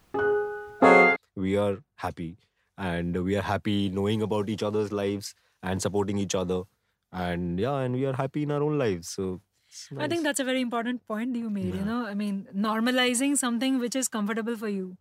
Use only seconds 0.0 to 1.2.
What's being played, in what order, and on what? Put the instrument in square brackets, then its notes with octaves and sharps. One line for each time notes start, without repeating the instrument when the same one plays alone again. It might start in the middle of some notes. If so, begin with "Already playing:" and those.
[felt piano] G#4 F#6
[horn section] F#3 G#4 [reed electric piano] C4 [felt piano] A4 C#5 D#5 [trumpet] F5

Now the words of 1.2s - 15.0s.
We are happy, and we are happy knowing about each other's lives and supporting each other, and yeah, and we are happy in our own lives. So it's I think that's a very important point you made. You know, I mean, normalizing something which is comfortable for you.